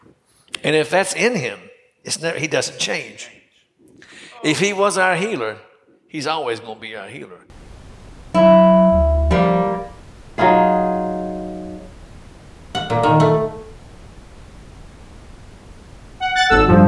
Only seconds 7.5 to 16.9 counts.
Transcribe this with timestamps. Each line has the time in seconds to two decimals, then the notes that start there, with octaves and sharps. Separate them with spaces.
8.34 F#3 E4
8.92 D2
9.31 F3 G3 A#3
10.38 F#3 D#4 F4 G#4
12.75 F#5
12.90 A#2
13.03 D#3
13.20 A3
16.20 F#5
16.35 F#5 F#6 A6
16.49 G#1 A4 E6
16.68 G2 F3